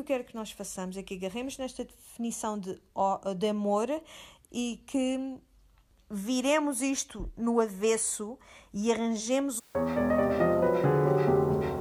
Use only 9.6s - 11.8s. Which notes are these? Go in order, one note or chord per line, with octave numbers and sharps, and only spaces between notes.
E2 C#5
E1 D5
D#5
C3 D5
D5
F3 D#5
F#3 B4
D3 G#4
F#3 G4
G#4
F1 G4
D2